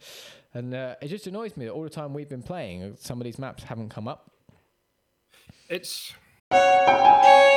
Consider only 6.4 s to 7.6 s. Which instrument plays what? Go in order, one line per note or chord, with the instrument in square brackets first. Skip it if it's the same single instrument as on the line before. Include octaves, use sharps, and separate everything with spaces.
[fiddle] C#5 [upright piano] F#5
[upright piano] G5
G#5
[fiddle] C#5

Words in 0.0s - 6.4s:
and uh, it just annoys me that all the time we've been playing, some of these maps haven't come up. It's